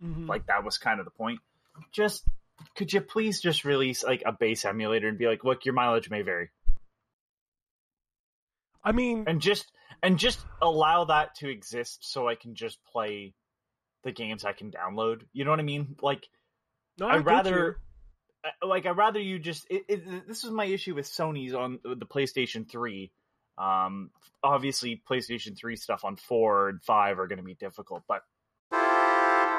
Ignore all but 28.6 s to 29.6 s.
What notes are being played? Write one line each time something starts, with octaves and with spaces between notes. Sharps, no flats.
E4 F4 G4 A4 C5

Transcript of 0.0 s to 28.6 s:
Mhm. Like that was kind of the point. Just could you please just release like a base emulator and be like, look, your mileage may vary, I mean, and just and just allow that to exist so I can just play the games I can download. You know what I mean? Like. no, I'd rather- you. Like I'd rather you just. It, it, this is my issue with Sony's on the PlayStation Three. Um, obviously, PlayStation Three stuff on four and five are going to be difficult, but